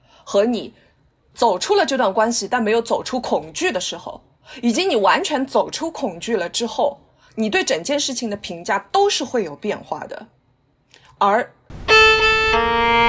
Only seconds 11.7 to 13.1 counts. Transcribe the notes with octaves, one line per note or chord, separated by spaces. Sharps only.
A4
A4
A#3